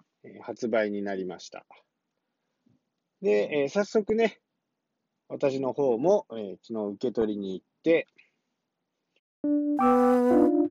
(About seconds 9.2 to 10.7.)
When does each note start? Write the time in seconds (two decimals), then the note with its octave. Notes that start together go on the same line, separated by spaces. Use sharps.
9.44 D4
9.79 B3 G5 D6 E6
10.31 D4 D#4 F4